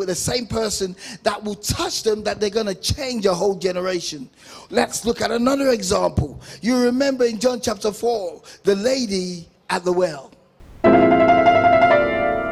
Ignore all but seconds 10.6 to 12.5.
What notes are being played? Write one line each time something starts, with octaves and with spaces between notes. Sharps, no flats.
A#2 F3 G#3 C4 E4 E5
F5
E5
F5
E5
F5
E5
F5
E5
F5
E5
F5
D5 E5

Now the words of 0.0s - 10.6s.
with the same person that will touch them that they're going to change a whole generation? Let's look at another example. You remember in John chapter 4, the lady at the well,